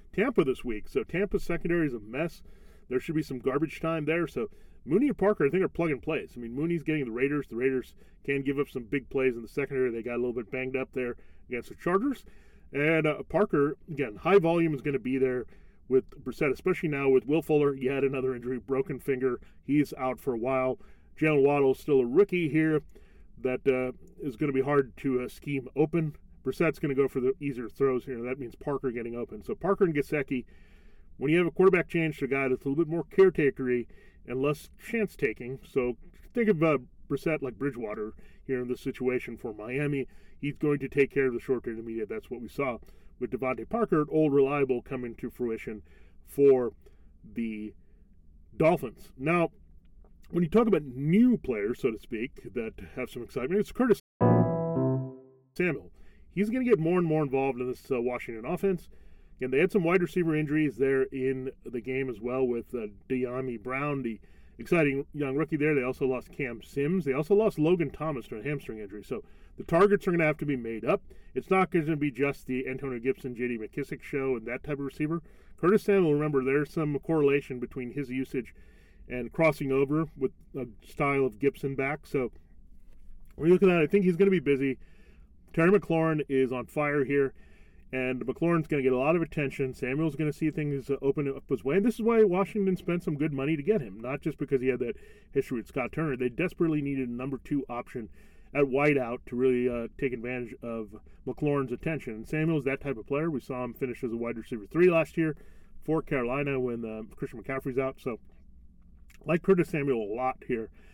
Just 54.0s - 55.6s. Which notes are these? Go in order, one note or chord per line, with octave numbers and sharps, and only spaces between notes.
A#1 A#2 E3 F#3 B3 E4
C3